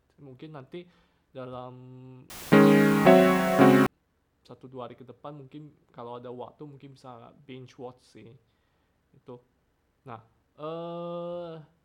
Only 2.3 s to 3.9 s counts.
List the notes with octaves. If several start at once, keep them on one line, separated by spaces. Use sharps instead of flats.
D#3 G#3 C#4
F#3 C4 F#4 C#5 E5
C#3 G#3 C4 F#4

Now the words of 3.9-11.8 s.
satu dua hari ke depan mungkin kalau ada waktu mungkin bisa binge watch sih itu nah eh uh,